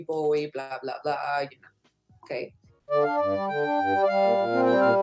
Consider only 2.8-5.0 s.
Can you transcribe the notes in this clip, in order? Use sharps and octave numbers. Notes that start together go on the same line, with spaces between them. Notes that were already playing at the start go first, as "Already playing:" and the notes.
D3 D5
D4 F5
G2 D5
G3
D3 G5
D4
G2
G3
D5
G3 F5
A#2
A#2
C4
G3 G5
A#2 F5